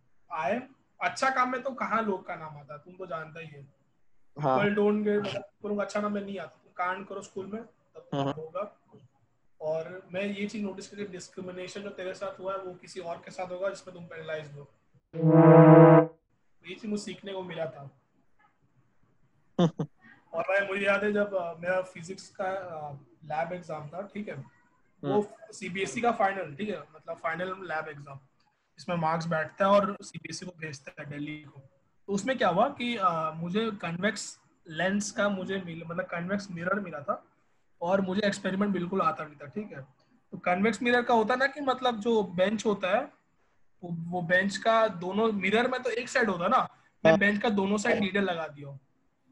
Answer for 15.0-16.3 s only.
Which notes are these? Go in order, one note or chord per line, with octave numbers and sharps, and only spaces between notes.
D#3 E3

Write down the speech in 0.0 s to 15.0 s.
आए। अच्छा काम में तो कहाँ लोग का नाम आता है? तुम तो जानता है हाँ। पीपल डोंट गेट मतलब अच्छा में नहीं आता। कांड करो स्कूल में तब। तुम्हारा होगा। और मैं ये चीज़ नोटिस की डिस्क्रिमिनेशन जो तेरे साथ हुआ है वो किसी और के साथ होगा जिसमें तुम पेनलाइज हो।